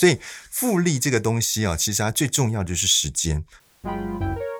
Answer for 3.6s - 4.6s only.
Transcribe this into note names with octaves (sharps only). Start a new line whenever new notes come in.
G1 F#3 G#3 F4 G5 B5
G1 C#2 F#2 E4 G5
A#4 C#5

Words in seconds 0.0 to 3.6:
所以复利这个东西啊，其实它最重要就是时间。